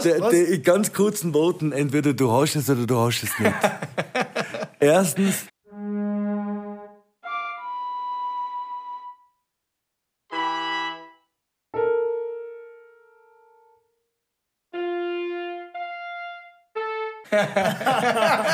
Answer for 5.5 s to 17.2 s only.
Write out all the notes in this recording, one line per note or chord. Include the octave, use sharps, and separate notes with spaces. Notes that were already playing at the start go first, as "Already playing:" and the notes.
G#3
F5 D6
B5
E3 G4 E5 B5
A4 A#4
F4
F5
A4